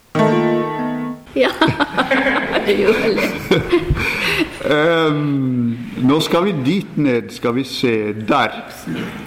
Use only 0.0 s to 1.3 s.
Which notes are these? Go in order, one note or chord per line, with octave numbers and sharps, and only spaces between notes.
D#3 A3
A#3 F4
B3